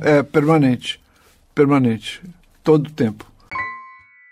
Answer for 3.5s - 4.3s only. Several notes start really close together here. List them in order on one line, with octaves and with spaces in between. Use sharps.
C#7 C6 B6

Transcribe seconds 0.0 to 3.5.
É, permanente. Permanente. Todo o tempo.